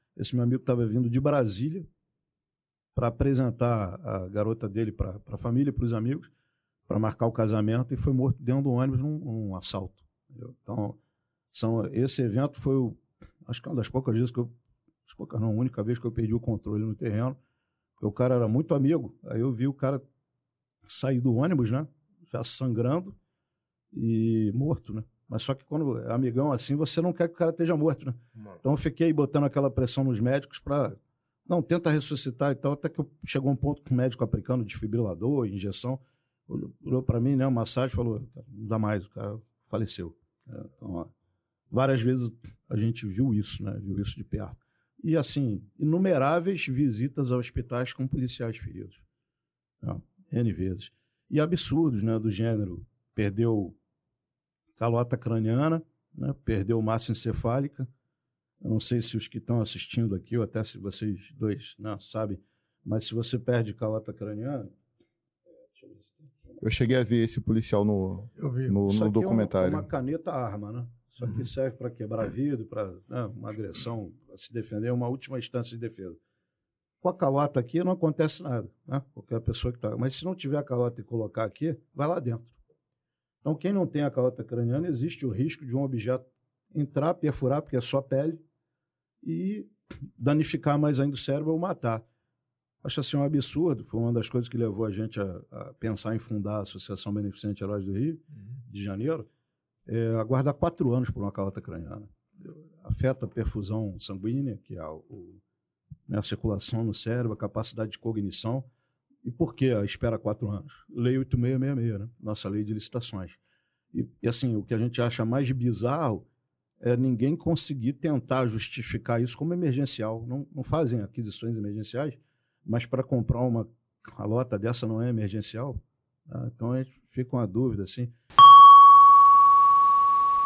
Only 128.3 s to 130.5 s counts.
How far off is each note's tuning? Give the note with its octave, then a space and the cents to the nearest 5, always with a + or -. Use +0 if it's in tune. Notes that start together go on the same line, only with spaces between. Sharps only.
C#6 +20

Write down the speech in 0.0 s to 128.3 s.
Esse meu amigo estava vindo de Brasília para apresentar a garota dele para a família para os amigos, para marcar o casamento, e foi morto dentro do ônibus num, num assalto. Entendeu? Então, são, esse evento foi, o, acho que uma das poucas vezes que eu, as poucas não, a única vez que eu perdi o controle no terreno, porque o cara era muito amigo, aí eu vi o cara sair do ônibus, né, já sangrando e morto, né. Mas só que quando é amigão assim, você não quer que o cara esteja morto, né? Então eu fiquei botando aquela pressão nos médicos para não, tenta ressuscitar e tal, até que chegou um ponto que o médico aplicando desfibrilador, injeção, olhou, olhou para mim, né, uma massagem, falou, não dá mais, o cara faleceu. É, então, ó, várias vezes a gente viu isso, né, viu isso de perto. E assim, inumeráveis visitas a hospitais com policiais feridos. É, N vezes. E absurdos, né, do gênero, perdeu calota craniana, né, perdeu massa encefálica. Eu não sei se os que estão assistindo aqui, ou até se vocês dois não, né, sabem, mas se você perde calota craniana. Eu cheguei a ver esse policial no, no, no documentário. É uma, uma caneta arma, né? Isso aqui uhum. serve para quebrar vidro, para né, uma agressão, para se defender, uma última instância de defesa. Com a calota aqui não acontece nada, né? Qualquer pessoa que está. Mas se não tiver a calota e colocar aqui, vai lá dentro. Então, quem não tem a calota craniana, existe o risco de um objeto entrar, perfurar, porque é só pele, e danificar mais ainda o cérebro ou matar. Acho assim um absurdo, foi uma das coisas que levou a gente a, a pensar em fundar a Associação Beneficente Heróis do Rio, uhum. de janeiro, é, aguardar quatro anos por uma calota craniana. Afeta a perfusão sanguínea, que é o, né, a circulação no cérebro, a capacidade de cognição, e por que espera quatro anos? Lei 8666, né? nossa lei de licitações. E, e, assim, o que a gente acha mais bizarro é ninguém conseguir tentar justificar isso como emergencial. Não, não fazem aquisições emergenciais, mas para comprar uma calota dessa não é emergencial. Tá? Então a gente fica com a dúvida, assim,